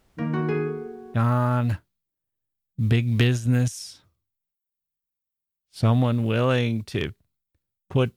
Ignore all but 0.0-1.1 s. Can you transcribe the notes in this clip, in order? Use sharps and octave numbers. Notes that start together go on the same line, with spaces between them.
D#3 A#3
F#4
G#4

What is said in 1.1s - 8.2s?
on big business, someone willing to put